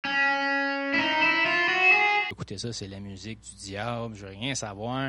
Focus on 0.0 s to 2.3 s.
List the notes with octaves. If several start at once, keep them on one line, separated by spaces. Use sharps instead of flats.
C#4
E4
D#4
E4
F4
F#4
G#4